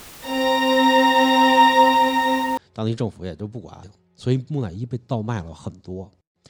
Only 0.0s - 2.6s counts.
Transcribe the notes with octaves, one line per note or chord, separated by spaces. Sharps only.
C4 A#5 A#6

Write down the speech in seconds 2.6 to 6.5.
当地政府也就不管，所以木乃伊被盗卖了很多，